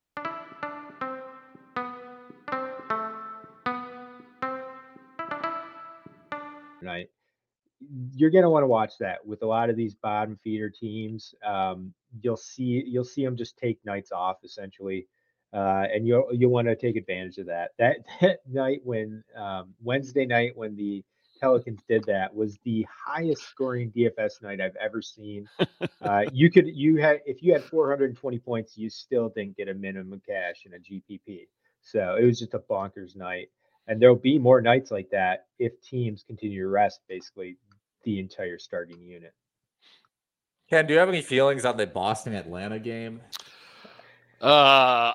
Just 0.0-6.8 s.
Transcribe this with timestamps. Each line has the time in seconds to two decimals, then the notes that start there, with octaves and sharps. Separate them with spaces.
0.17 D4
0.25 E4
0.63 D4
1.01 C4
1.76 B3
2.48 D4
2.52 C4
2.90 A3
3.66 B3
4.42 C4
5.19 E4
5.31 D4
5.44 E4
6.32 D4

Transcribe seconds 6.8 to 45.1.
night. You're going to want to watch that with a lot of these bottom feeder teams. Um, you'll see you'll see them just take nights off essentially, uh, and you'll you'll want to take advantage of that. That, that night when um, Wednesday night when the Pelicans did that was the highest scoring DFS night I've ever seen. Uh, you could you had if you had 420 points, you still didn't get a minimum cash in a GPP. So it was just a bonkers night, and there'll be more nights like that if teams continue to rest basically the entire starting unit. Ken, do you have any feelings on the Boston Atlanta game? Uh,